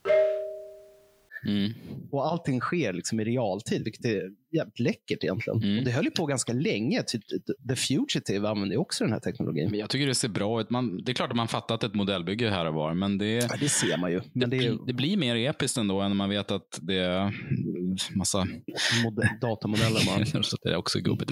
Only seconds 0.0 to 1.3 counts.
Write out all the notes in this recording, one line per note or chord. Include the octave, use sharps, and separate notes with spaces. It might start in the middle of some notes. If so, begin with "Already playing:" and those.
G4 A#4 D5 D#5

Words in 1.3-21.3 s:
Mm. Och allting sker liksom i realtid, vilket är jävligt läckert egentligen. Mm. Och det höll ju på ganska länge. Typ, The Fugitive använde också den här teknologin. Men Jag tycker det ser bra ut. Man, det är klart att man fattar att ett modellbygge här och var, men det, Ja, det ser man ju. Men det är det blir mer episkt ändå än när man vet att det massa mod- datamodeller. Man. det är också gubbigt.